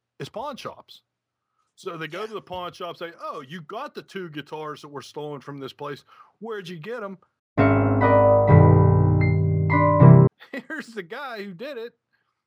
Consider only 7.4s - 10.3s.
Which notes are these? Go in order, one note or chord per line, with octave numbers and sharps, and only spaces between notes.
G#1 C4 C#4 E5 F5 C#7
A#4 D5 D#5 F#5 B5
B1 G2 D#3 G3 B5
C7
D4 B5 C6
C3 E3 G3 A#3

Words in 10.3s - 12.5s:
Here's the guy who did it.